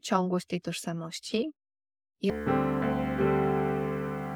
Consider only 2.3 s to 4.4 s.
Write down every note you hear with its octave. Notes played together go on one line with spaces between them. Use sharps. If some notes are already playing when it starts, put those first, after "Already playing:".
Already playing: D2
D3 G3 C4 G4
D2
D3 G3 C4 G4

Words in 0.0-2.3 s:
ciągłość tej tożsamości, i